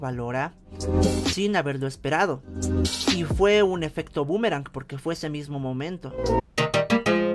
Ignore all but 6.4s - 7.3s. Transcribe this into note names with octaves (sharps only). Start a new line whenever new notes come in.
C3 D#3
D#3 G3
G3 A#3
F3 G#3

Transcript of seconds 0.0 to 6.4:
valora sin haberlo esperado. Y fue un efecto boomerang porque fue ese mismo momento.